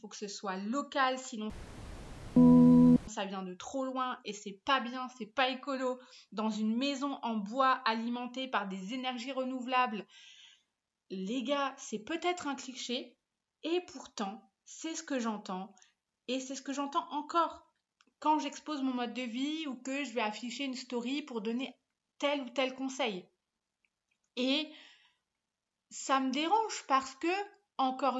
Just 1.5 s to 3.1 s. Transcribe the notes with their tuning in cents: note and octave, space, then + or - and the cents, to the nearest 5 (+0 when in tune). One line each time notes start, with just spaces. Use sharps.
E3 +0 B3 +0